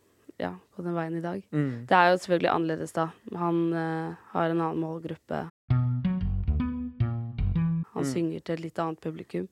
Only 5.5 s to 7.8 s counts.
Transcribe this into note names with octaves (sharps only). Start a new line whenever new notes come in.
B2
F#3
F#1
D2
B3
A#2
F#1
E3